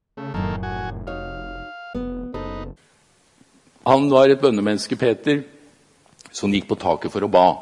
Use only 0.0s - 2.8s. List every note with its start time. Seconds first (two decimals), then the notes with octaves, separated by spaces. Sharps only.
0.17 C#3 A3
0.34 F1 F#2 A2 D#3 A#3 A4
0.63 F#4 G#5
1.07 D#4 F#4 C#5 F5
1.94 F1 B3
2.34 F#1 D#4 A4 B4 C5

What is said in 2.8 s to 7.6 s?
Han var et bønnemenneske, Peter, så han gikk på taket for å, ba,